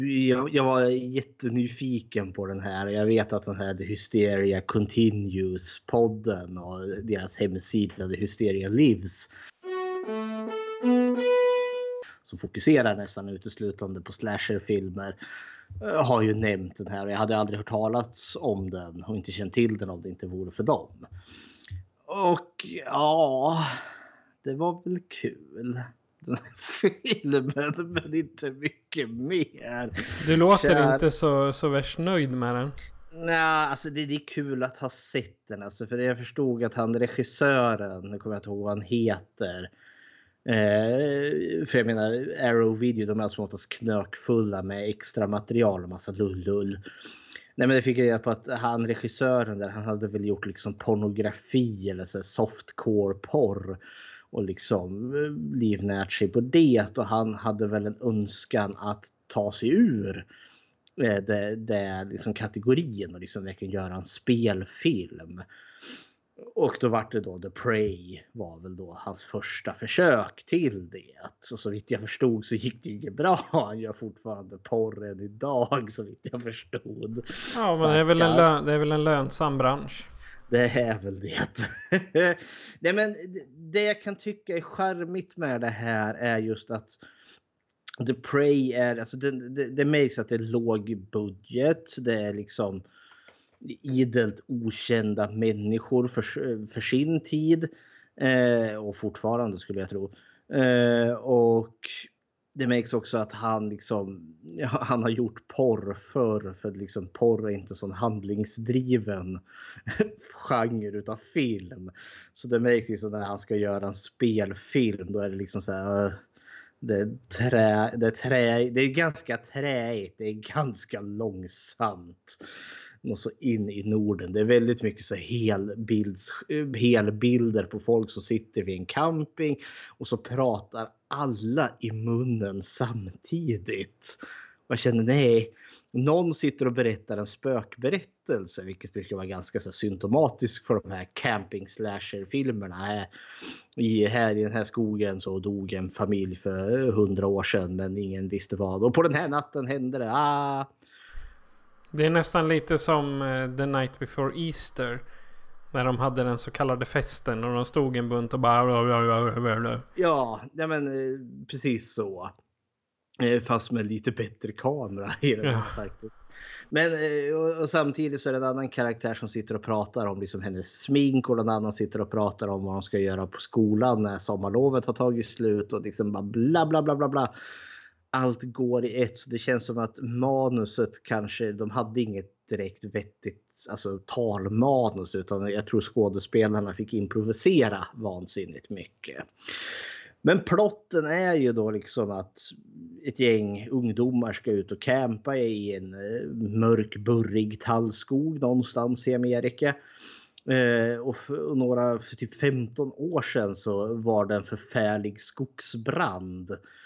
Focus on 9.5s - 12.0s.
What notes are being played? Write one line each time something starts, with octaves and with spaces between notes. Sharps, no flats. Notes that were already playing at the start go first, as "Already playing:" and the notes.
F#4
A3
A4
B3
B4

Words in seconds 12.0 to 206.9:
som fokuserar nästan uteslutande på slasherfilmer eh, har ju nämnt den här. Jag hade aldrig hört talas om den och inte känt till den om det inte vore för dem. Och ja, det var väl kul den här filmen men inte mycket mer. Du låter Kär... inte så, så värst nöjd med den. Nej, alltså det, det, är kul att ha sett den. Alltså, för jag förstod att han regissören, nu kommer jag inte ihåg vad han heter. Eh, för jag menar Arrow Video, de är alltså oftast knökfulla med extra material och massa lull-lull. Nej men det fick jag reda på att han regissören där, han hade väl gjort liksom pornografi eller så softcore porr och liksom eh, livnärt sig på det. Och han hade väl en önskan att ta sig ur eh, det, det liksom kategorin och liksom verkligen göra en spelfilm. Och då var det då The Prey var väl då hans första försök till det. Så, så vitt jag förstod så gick det ju bra. Han gör fortfarande porr än idag så vitt jag förstod. Ja men det är, väl en det är väl en lönsam bransch. Det är väl det. Nej, men det jag kan tycka är charmigt med det här är just att The Prey är, alltså det, det, det märks att det är låg budget. Det är liksom idelt okända människor för, för sin tid. Eh, och fortfarande skulle jag tro. Eh, och det märks också att han liksom, ja, han har gjort porr förr för liksom porr är inte sån handlingsdriven genre utav film. Så det märks liksom när han ska göra en spelfilm då är det liksom så här. Äh, det är, trä, det, är trä, det är ganska träigt, det är ganska långsamt något så in i Norden. Det är väldigt mycket så helbilds, eh, helbilder på folk som sitter vid en camping och så pratar alla i munnen samtidigt. Man känner nej, någon sitter och berättar en spökberättelse, vilket brukar vara ganska så symptomatiskt för de här camping slasher filmerna. I, här i den här skogen så dog en familj för hundra år sedan men ingen visste vad. Och på den här natten hände det. Ah, det är nästan lite som uh, The Night Before Easter. När de hade den så kallade festen och de stod en bunt och bara... Ja, ja men eh, precis så. Eh, fast med lite bättre kamera i den ja. faktiskt. Men och, och, samtidigt så är det en annan karaktär som sitter och pratar om liksom hennes smink och en annan sitter och pratar om vad de ska göra på skolan när sommarlovet har tagit slut och liksom bara bla bla bla bla bla allt går i ett. Så det känns som att manuset kanske, de hade inget direkt vettigt alltså, talmanus utan jag tror skådespelarna fick improvisera vansinnigt mycket. Men plotten är ju då liksom att ett gäng ungdomar ska ut och campa i en eh, mörk burrig tallskog någonstans i Amerika. Eh, och för några, för typ 15 år sedan så var det en förfärlig skogsbrand